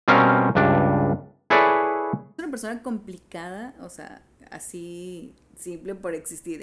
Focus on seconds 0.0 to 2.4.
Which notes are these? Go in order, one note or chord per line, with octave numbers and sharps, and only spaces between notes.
B2 G3 C4 C#4 A#4 F5
C#2 G2 D4
E4 G#4 A4 B4 C#5 D5